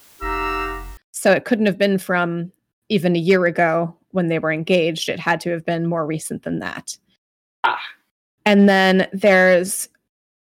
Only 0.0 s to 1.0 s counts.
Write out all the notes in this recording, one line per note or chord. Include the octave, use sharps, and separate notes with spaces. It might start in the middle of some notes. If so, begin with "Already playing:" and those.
F1 D#4 G4 F5 F#5 A#5 E6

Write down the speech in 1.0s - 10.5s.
So it couldn't have been from even a year ago when they were engaged. It had to have been more recent than that. Ah. And then there's,